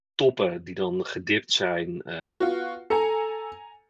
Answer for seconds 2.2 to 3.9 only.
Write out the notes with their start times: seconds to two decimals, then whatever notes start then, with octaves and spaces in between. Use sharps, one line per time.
2.40 B3 F4 F#4
2.90 A4 G#5 A#5 C#7